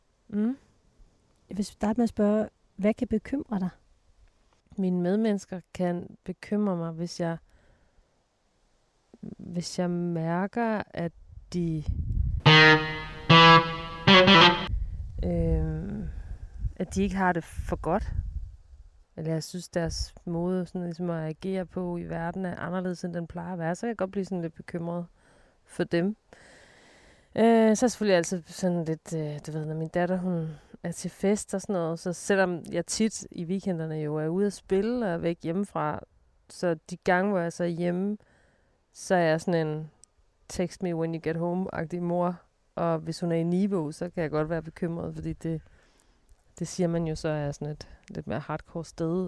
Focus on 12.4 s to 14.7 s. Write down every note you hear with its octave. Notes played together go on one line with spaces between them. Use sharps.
D#3
E3
G3
F#3
G3
E3
F3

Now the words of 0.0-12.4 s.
Mm. Hvis vil starte med at spørge, hvad kan bekymre dig? Mine medmennesker kan bekymre mig, hvis jeg hvis jeg mærker, at de